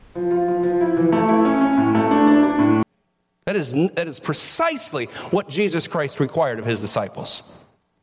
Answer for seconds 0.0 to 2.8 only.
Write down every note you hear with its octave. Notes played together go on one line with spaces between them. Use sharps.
F3
F4
F3
F3
E4
E3
A3
E4
C#4
C#4
A2
A3
D4
D4
D4
A2